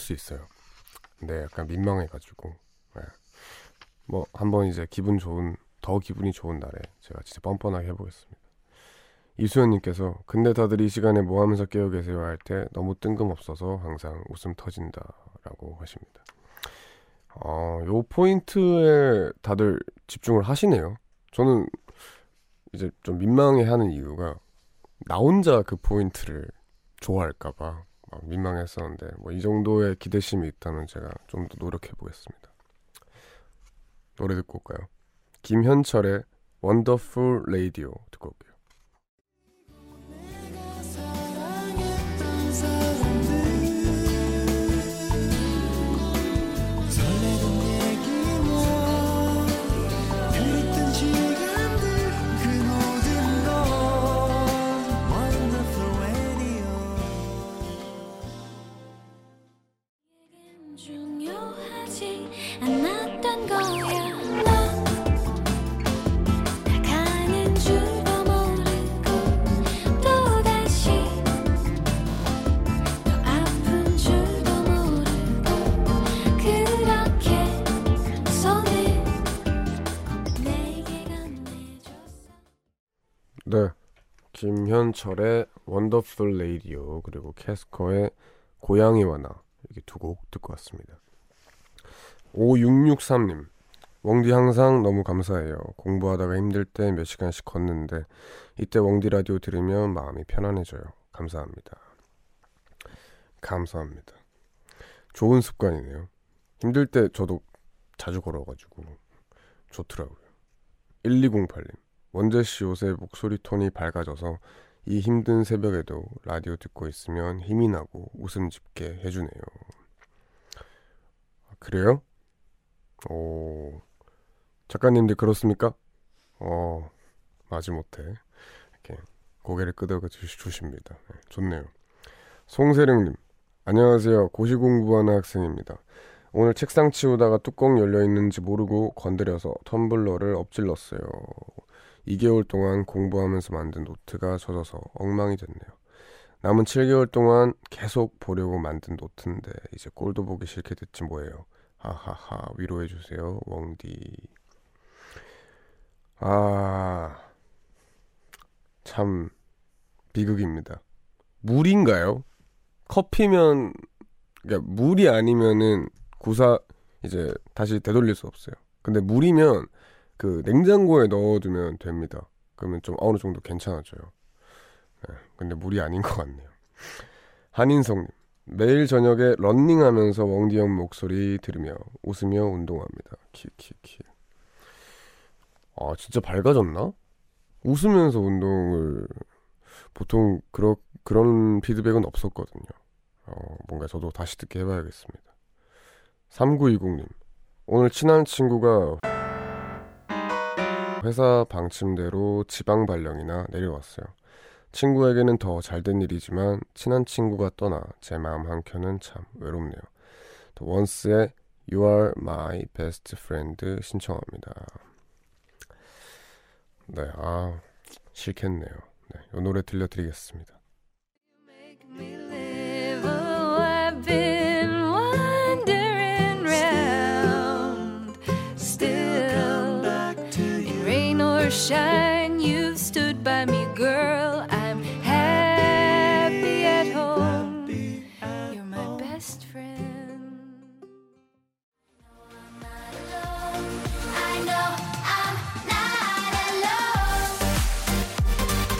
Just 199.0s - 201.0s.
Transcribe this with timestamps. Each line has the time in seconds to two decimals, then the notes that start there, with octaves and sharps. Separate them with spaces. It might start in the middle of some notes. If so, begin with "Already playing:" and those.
199.03 F1 C2 A4 E5
200.09 G3 G#3 D#4
200.29 B4 D#5 A#5 B5 C#6
200.57 F#3 G3 F4 D#5 G5 D7